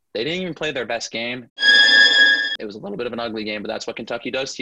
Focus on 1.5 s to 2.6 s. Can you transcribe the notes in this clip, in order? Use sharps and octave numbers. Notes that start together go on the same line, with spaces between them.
G#6 A6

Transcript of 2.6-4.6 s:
It was a little bit of an ugly game, but that's what Kentucky does to